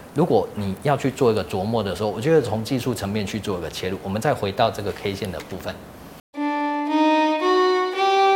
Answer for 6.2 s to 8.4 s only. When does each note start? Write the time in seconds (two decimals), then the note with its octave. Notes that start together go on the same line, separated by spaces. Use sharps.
6.36 D4
6.88 D#4
7.42 F#4
7.95 G4